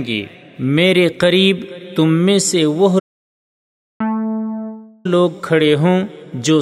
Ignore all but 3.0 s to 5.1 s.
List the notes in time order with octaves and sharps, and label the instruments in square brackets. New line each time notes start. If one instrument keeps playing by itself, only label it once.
[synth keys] A3